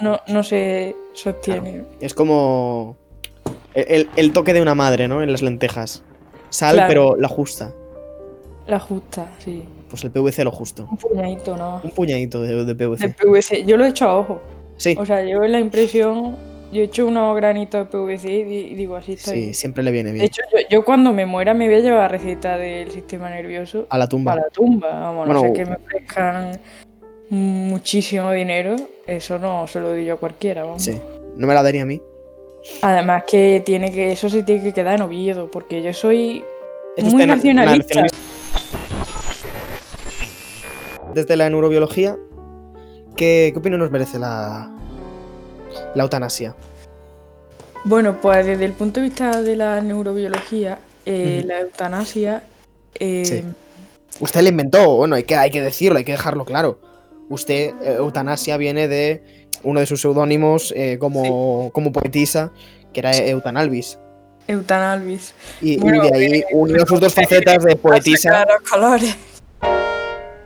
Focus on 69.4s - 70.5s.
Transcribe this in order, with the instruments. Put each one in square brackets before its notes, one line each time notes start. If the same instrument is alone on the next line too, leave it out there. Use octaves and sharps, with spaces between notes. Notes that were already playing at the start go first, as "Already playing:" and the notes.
[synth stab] C#2 F#4 [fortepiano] G#3 [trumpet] A#4 [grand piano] D5 F5 A#5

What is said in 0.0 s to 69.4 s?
no, no se sostiene. Es como. El, el- toque de una madre, ¿no? En las lentejas. Sal, Claro. pero la justa. La justa, sí. Pues el PVC lo justo. Un puñadito, ¿no? Un puñadito de, de De PVC. PVC. Yo lo he hecho a ojo. Sí, O sea, yo en la impresión, yo he hecho unos granitos de PVC y, di- y digo, así está sí, siempre le viene De bien. hecho, yo, yo cuando me muera me voy a llevar receta del sistema nervioso A la tumba. a la tumba. Vamos, no Bueno, sé que me ofrezcan muchísimo dinero, eso no se lo doy yo a cualquiera, vamos. Sí. No me la daría a mí. Además que tiene que, eso se tiene que quedar en Oviedo, porque yo soy muy nacionalista. Desde la neurobiología, ¿qué, qué opinión nos merece la, la eutanasia? Bueno, pues desde el punto de vista de la neurobiología, eh, la eutanasia eh, Sí. Usted la inventó, bueno, hay que, hay que decirlo, hay que dejarlo claro. Usted, eh, eutanasia, viene de uno de sus seudónimos eh, como, como poetisa, que era Eutanalvis. eutanalvis. Y, y Bueno, de ahí eh, unió sus dos facetas de poetisa, colores.